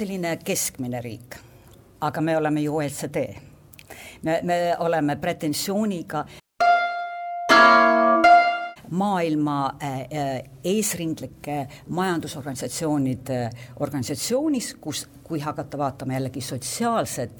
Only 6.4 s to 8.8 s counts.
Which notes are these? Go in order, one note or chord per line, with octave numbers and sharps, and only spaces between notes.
F5
A#3 E4 C#5 F6
F5